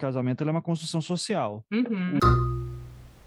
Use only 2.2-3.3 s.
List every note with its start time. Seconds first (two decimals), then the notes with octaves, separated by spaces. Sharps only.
2.22 B1 B2 F4 D#6